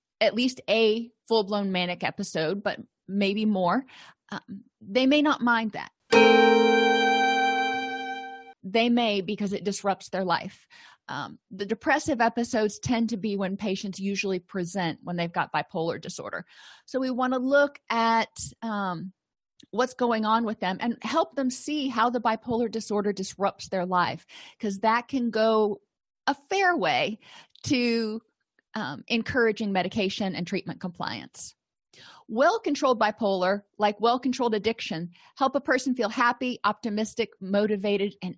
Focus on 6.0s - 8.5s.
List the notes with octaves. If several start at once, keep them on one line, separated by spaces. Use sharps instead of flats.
A3 C4 A#4 G5 D#7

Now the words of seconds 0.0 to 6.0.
at least a full blown manic episode, but maybe more, um, they may not mind that.